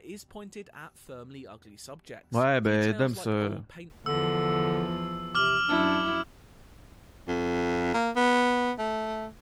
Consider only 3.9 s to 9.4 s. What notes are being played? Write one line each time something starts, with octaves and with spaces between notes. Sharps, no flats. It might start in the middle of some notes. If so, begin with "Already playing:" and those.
E2 D3 F3 E6
C3 D6 F6 F#7
F#2 F#3 D4 E4
F2
A#3
B3
A3